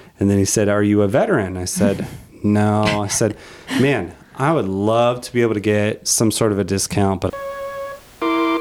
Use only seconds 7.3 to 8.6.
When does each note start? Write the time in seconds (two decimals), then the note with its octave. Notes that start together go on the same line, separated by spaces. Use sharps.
7.33 C#5
8.22 E4 A#4 C6 D6